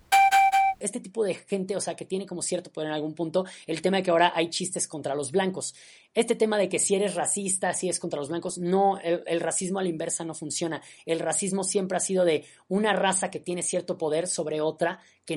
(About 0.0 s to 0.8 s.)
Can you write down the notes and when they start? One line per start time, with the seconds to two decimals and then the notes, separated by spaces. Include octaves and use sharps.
0.12 G5
0.32 G5
0.52 G5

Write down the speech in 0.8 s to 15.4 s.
Este tipo de gente, o sea, que tiene como cierto poder en algún punto. El tema de que ahora hay chistes contra los blancos. Este tema de que si eres racista, si es contra los blancos, no, el, el racismo a la inversa no funciona. El racismo siempre ha sido de una raza que tiene cierto poder sobre otra que